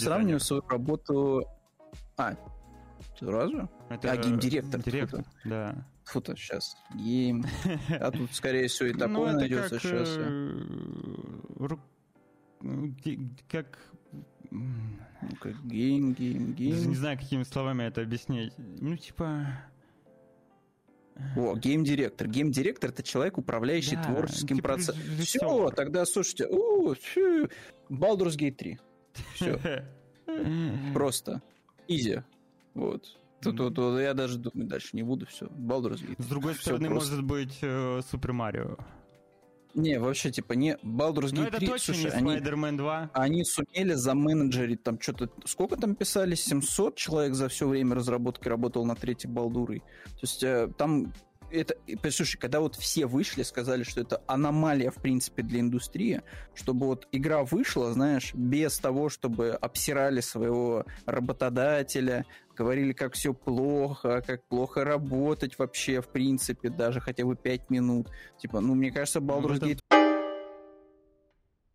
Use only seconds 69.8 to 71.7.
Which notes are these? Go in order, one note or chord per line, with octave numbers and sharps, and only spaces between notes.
D#4 G4 G#4 D5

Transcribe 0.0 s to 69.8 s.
сравниваю свою работу... А, разве? Это А, геймдиректор, Директор, да. Фу-то, сейчас. Гейм. А тут, скорее всего, и Ну, такое найдется как... сейчас. э, ру- ну, Как... м, Ну-ка, game, game, Даже не game. знаю, какими словами это объяснить. Ну, типа... О, game director. Game director это человек, управляющий Да, творческим типа процессом. Все, тогда слушайте. У, фу, Baldur's Gate 3. Все. Просто. Easy. Вот. Тут, тут- тут я даже думать дальше не буду, все. Baldur's Gate. С другой стороны, просто. может быть, э, Супер Марио. Не, вообще, типа, не Baldur's Но Gate Ну, это 3, точно слушай, не они, Spider-Man 2. они сумели заменеджерить там что-то... Сколько там писали? 700 человек за все время разработки работал на третьей Балдурой. То есть э, там... Это, и, послушай, когда вот все вышли, сказали, что это аномалия, в принципе, для индустрии, чтобы вот игра вышла, знаешь, без того, чтобы обсирали своего работодателя, говорили, как все плохо, как плохо работать вообще, в принципе, даже хотя бы 5 минут. Типа, ну, мне кажется, в Baldur's Gate